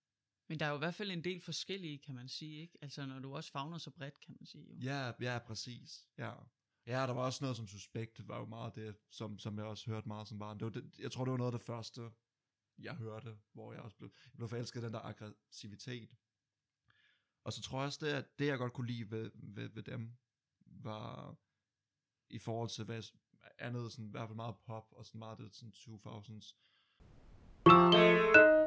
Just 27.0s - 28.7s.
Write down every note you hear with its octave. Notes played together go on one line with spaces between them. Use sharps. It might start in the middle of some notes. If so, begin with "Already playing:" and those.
C3 F3 C#6 E6 E7
G#3 A3 G7
D#4 F#6 E7